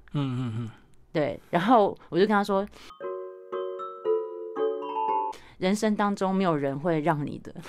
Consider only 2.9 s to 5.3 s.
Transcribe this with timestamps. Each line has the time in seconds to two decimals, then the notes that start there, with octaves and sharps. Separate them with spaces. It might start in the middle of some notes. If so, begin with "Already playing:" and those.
Already playing: C#6 D#6
3.01 F#4 A#4 C#5
3.52 F#4 A#4 C#5 C#6 D#6
3.79 D6 E6
4.05 F4 A4 C5
4.56 D4 F#4 A4 C#5 C#6 D#6
4.82 B5 C#6
4.89 A#5
4.95 A5 B5
5.08 D#4 G4 C5 A5 B5